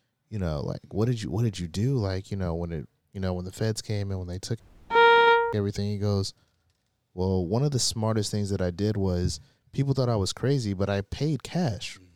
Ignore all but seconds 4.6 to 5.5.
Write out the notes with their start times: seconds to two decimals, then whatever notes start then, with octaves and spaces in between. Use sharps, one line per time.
4.92 A#4